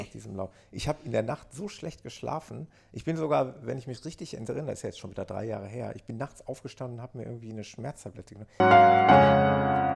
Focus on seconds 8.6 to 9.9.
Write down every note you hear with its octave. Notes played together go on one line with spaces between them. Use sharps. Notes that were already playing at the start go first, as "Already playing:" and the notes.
Already playing: G#2 F#3 C#4 F#5
F5
F2 C#3 G#3 C#4 F#5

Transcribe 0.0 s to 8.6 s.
nach diesem Lauf. Ich habe in der Nacht so schlecht geschlafen. Ich bin sogar, wenn ich mich richtig erinnere, das ist jetzt schon wieder drei Jahre her, ich bin nachts aufgestanden und habe mir irgendwie eine Schmerztablette genommen.